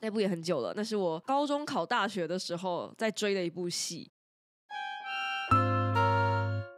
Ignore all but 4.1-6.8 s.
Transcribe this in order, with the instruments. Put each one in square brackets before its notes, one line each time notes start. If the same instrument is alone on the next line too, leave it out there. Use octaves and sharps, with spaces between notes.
[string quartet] G5 G#5
G5 E6 F6
[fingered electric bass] G#2 C4 [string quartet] D4 F4 C5 [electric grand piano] E6
[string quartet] F4 C#5 F6 [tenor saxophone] A#4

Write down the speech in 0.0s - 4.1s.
那部也很久了，那是我高中考大学的时候在追的一部戏。